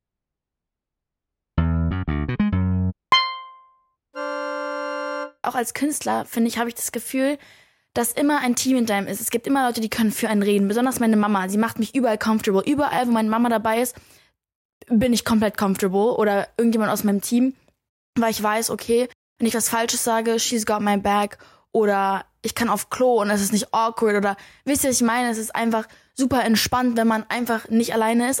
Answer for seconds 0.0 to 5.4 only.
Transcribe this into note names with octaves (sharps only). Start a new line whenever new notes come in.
E2
F#2
D2
B2
G#3
F#2
C6
D4 C5 F6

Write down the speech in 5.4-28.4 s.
auch als Künstler, finde ich, habe ich das Gefühl, dass immer ein Team hinter einem ist. Es gibt immer Leute, die können für einen reden. Besonders meine Mama. Sie macht mich überall comfortable. Überall, wo meine Mama dabei ist, bin ich komplett comfortable. Oder irgendjemand aus meinem Team. Weil ich weiß, okay, wenn ich was Falsches sage, she's got my back. Oder ich kann auf Klo und es ist nicht awkward. Oder wisst ihr, was ich meine? Es ist einfach super entspannt, wenn man einfach nicht alleine ist.